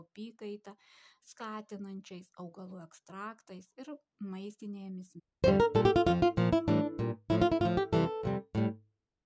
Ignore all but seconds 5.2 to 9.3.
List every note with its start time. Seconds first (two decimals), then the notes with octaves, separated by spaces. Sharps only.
5.44 F2 D3 G3 C5
5.60 A#4
5.75 A#2 G3 A4
5.85 G4
5.96 F4
6.06 F2 D3 F3 F4
6.22 F4
6.37 A#2 F3
6.53 E4
6.68 A2 E3 G3 D4
6.99 A#2 G3
7.30 A2 F3 E4
7.42 F4
7.52 E4
7.61 A2 F3 F4
7.77 G4
7.93 F2 C3 E3 G3 A4
8.23 F2 C3 G3
8.55 A2 G3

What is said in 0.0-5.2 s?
apykaitą skatinančiais augalų ekstraktais ir maistinėmis